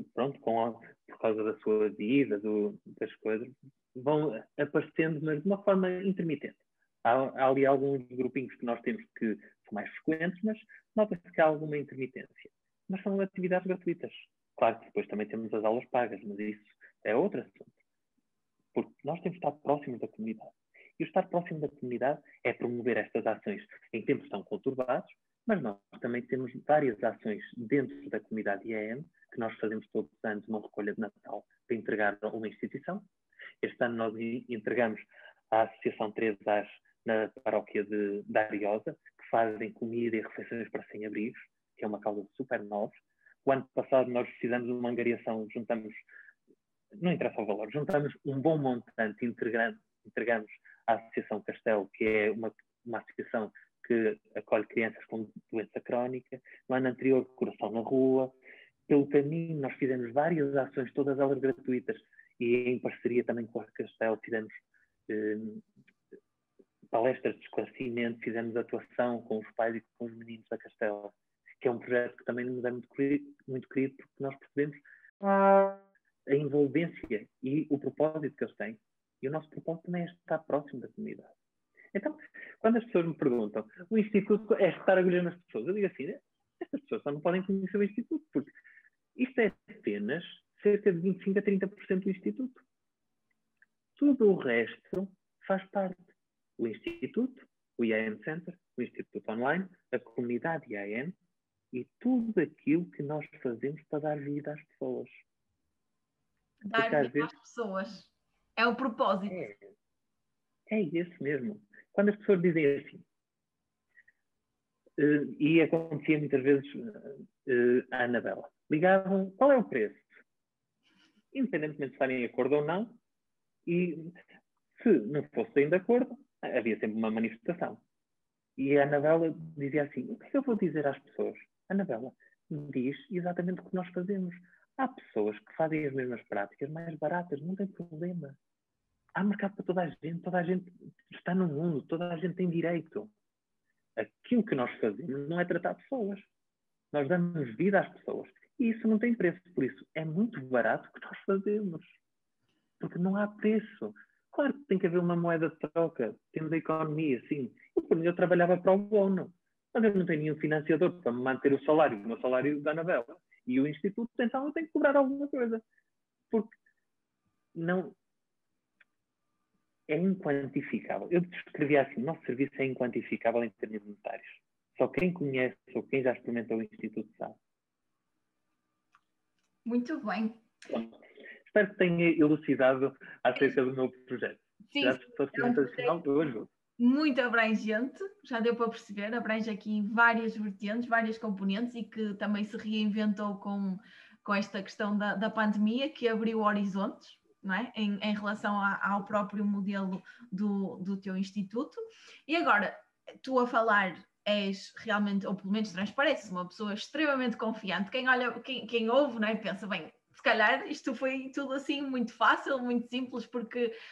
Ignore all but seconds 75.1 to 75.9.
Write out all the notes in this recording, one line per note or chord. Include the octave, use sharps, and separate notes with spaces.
G3